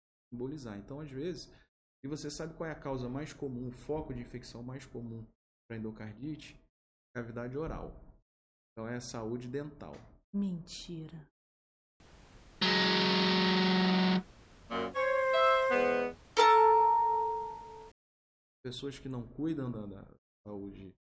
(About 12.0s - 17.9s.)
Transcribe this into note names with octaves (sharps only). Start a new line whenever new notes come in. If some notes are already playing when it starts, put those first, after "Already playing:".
F#3 G#3
F#2 A#2
C5 C#5
E5
E2 G#3 B3
A4 A#4 A5 A#5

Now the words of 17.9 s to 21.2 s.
Pessoas que não cuidam da, da saúde